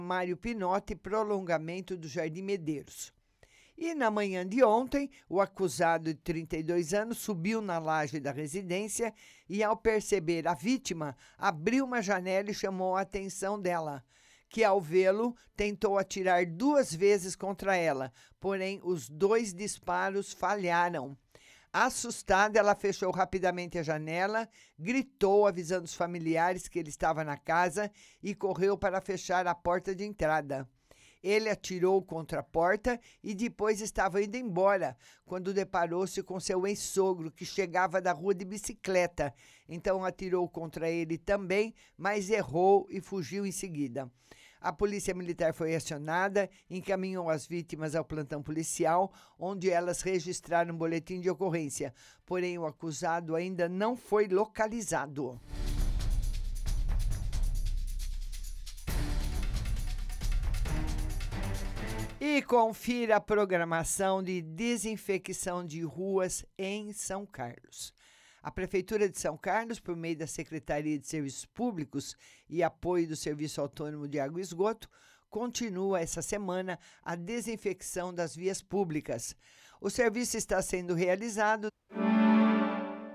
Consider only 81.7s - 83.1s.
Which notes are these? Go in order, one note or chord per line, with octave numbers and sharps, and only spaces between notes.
G3 A3 C#4 D4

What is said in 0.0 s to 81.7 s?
Mário Pinotti, prolongamento do Jardim Medeiros. E na manhã de ontem, o acusado de 32 anos subiu na laje da residência e, ao perceber a vítima, abriu uma janela e chamou a atenção dela, que, ao vê-lo, tentou atirar duas vezes contra ela, porém os dois disparos falharam. Assustada, ela fechou rapidamente a janela, gritou, avisando os familiares que ele estava na casa e correu para fechar a porta de entrada. Ele atirou contra a porta e depois estava indo embora, quando deparou-se com seu ex-sogro, que chegava da rua de bicicleta. Então atirou contra ele também, mas errou e fugiu em seguida. A polícia militar foi acionada, encaminhou as vítimas ao plantão policial, onde elas registraram um boletim de ocorrência. Porém, o acusado ainda não foi localizado. E confira a programação de desinfecção de ruas em São Carlos. A Prefeitura de São Carlos, por meio da Secretaria de Serviços Públicos e apoio do Serviço Autônomo de Água e Esgoto, continua essa semana a desinfecção das vias públicas. O serviço está sendo realizado